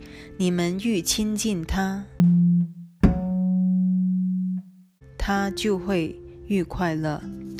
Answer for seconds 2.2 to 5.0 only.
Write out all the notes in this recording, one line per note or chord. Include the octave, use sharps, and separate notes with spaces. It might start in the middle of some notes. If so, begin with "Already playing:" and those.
Already playing: F3
F#3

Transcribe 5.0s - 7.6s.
他就会愈快乐。